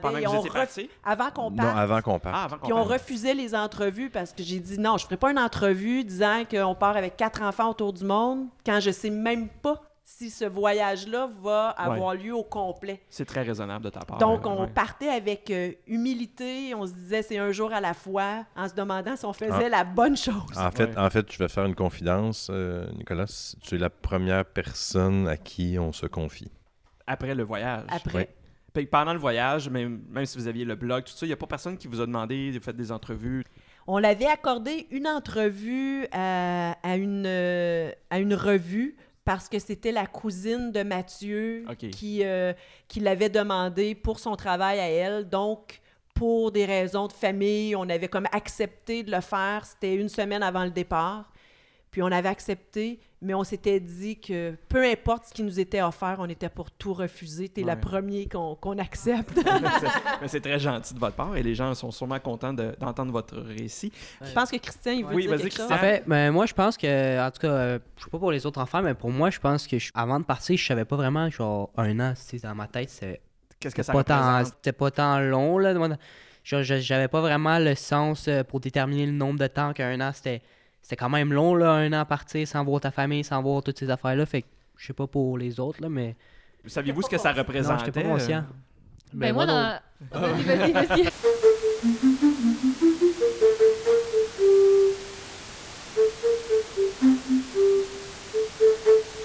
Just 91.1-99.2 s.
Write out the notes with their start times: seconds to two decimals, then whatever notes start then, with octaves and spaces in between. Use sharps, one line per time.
91.24 A#4
91.43 A4
91.63 A4
91.83 A#3
92.02 C4
92.21 D4
92.38 C4
92.42 A#3
92.62 C4
92.81 E4
93.01 F4
93.21 A#4
93.41 A4
93.59 A4
93.86 A#4
94.12 A4
94.39 G4
95.97 A4
96.23 A#4
96.50 A4
96.76 G4
97.02 C4
97.28 C4
97.55 G4
98.34 A4
98.60 A4
98.86 A4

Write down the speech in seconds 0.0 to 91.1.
Pendant que et vous on étiez ref- partis? Avant qu'on Non, parte. avant qu'on parte. Ah, avant qu'on Puis on parte. refusait les entrevues parce que j'ai dit non, je ferai pas une entrevue disant qu'on part avec quatre enfants autour du monde quand je sais même pas si ce voyage-là va avoir lieu au complet. C'est très raisonnable de ta part. Donc, ouais, on ouais. partait avec euh, humilité, on se disait c'est un jour à la fois, en se demandant si on faisait Ah. la bonne chose. En fait, Ouais. en fait, je vais faire une confidence, euh, Nicolas. Tu es la première personne à qui on se confie. Après le voyage. Après. Ouais. Puis pendant le voyage, même, même si vous aviez le blog, tout ça, il n'y a pas personne qui vous a demandé de faire des entrevues. On l'avait accordé une entrevue à, à une, euh, à une revue parce que c'était la cousine de Mathieu qui, euh, qui l'avait demandé pour son travail à elle. Donc, pour des raisons de famille, on avait comme accepté de le faire. C'était une semaine avant le départ. Puis on avait accepté, mais on s'était dit que peu importe ce qui nous était offert, on était pour tout refuser. T'es la Ouais. première qu'on accepte. Mais c'est très gentil de votre part et les gens sont sûrement contents de- d'entendre votre récit. Je pense que Christian, il veut Oui, dire vas-y, quelque chose. Christian. En fait, ben, moi, je pense que, en tout cas, euh, je sais pas pour les autres enfants, mais pour moi, je pense que je- avant de partir, je savais pas vraiment, genre, un an, tu sais, dans ma tête, c'est Qu'est-ce que ça pas tant, c'était pas tant long, là. J'avais pas vraiment le sens euh, pour déterminer le nombre de temps qu'un an, c'était, c'était quand même long, là, un an à partir sans voir ta famille, sans voir toutes ces affaires-là. Fait que, je sais pas pour les autres, là, mais. Saviez-vous ce que ça Non, représentait? j'étais pas conscient. euh, Ben, moi, non- dans... Vas-y, vas-y, vas-y.